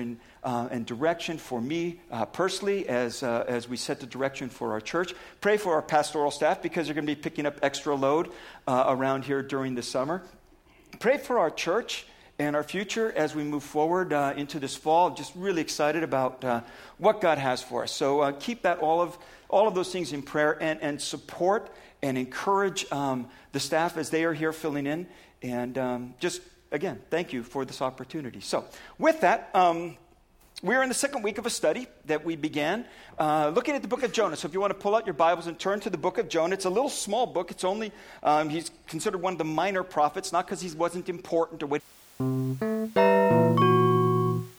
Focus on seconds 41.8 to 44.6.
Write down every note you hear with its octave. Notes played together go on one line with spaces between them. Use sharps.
C3
A3
G3 B4 E5 A#5
A#2 E3
F#4 C#6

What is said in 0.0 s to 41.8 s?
and, uh, and direction for me uh, personally as, as we set the direction for our church. Pray for our pastoral staff because they're going to be picking up extra load around here during the summer. Pray for our church and our future as we move forward uh, into this fall. Just really excited about uh, what God has for us. So uh, keep that all of all of those things in prayer and, and support and encourage um, the staff as they are here filling in. And um, just, again, thank you for this opportunity. So, with that, um, we're in the second week of a study that we began uh, looking at the book of Jonah. So, if you want to pull out your Bibles and turn to the book of Jonah, it's a little small book. It's only, um, he's considered one of the minor prophets, not because he wasn't important or what